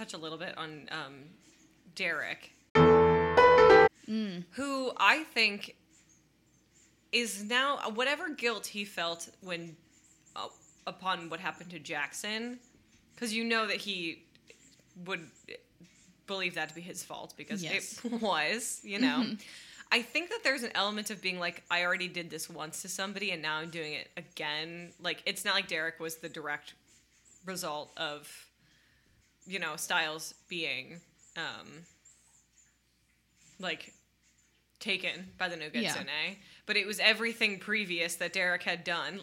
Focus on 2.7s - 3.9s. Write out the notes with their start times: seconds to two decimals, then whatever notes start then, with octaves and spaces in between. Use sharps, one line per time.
2.75 E2 E3 A4
3.37 B4
3.58 A4
3.70 G4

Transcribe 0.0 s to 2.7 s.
touch a little bit on um, Derek,